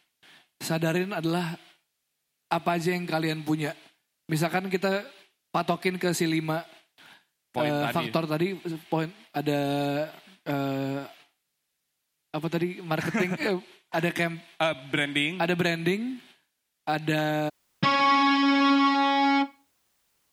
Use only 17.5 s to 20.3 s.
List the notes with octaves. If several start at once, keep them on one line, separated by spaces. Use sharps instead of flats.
C#4 C#5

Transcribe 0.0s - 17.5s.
sadarin adalah apa aja yang kalian punya misalkan kita patokin ke si lima Poin eh, tadi. faktor tadi poin ada eh, apa tadi marketing eh, ada camp Eh, branding, ada branding ada